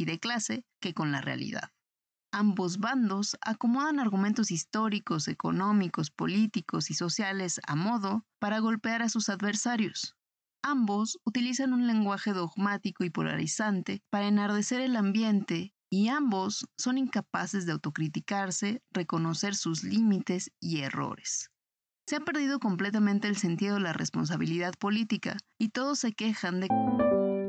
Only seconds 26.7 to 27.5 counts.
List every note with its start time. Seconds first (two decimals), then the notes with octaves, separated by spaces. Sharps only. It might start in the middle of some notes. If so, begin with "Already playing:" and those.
Already playing: A2 C4 G5
26.87 B3
26.99 D5
27.11 G3